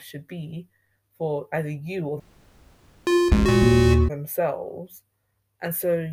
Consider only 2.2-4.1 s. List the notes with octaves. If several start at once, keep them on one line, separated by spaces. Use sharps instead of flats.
F4
A1 G#3
A#2 F#4
D#2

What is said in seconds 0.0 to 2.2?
should be for either you or